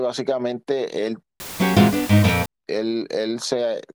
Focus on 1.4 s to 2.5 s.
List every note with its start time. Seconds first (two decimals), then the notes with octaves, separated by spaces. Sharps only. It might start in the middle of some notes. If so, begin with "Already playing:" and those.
1.59 F#3 A#3 C#4 F#4 G4
1.77 A#2 E3 G#3 C4 F4 F#4
1.92 B3 D4
2.09 G#2 D#4
2.24 F2 A#2 A#3 C4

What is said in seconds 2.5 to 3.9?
él, él, se,